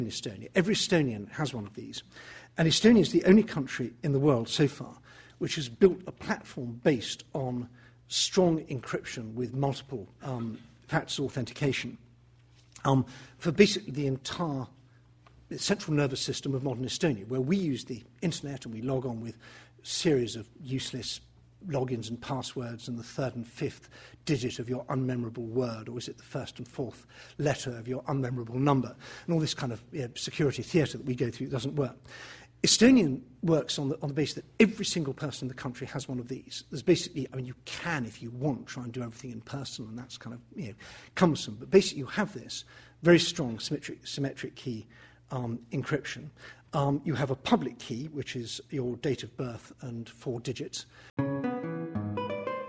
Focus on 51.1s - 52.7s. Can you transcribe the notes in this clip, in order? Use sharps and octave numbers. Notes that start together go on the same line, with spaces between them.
C#3
B3
E3
G#2
B4
D5
C5